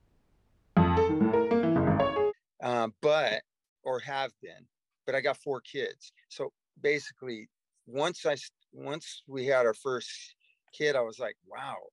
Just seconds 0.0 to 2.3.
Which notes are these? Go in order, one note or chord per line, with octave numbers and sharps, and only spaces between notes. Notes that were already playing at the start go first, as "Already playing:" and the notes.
F2
A4
D#3
A2
A#4
A#3
E3
F#1
G#1
C#5
G#4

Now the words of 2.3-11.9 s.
um, but or have been. But I got four kids, so basically, once I once we had our first kid, I was like, wow,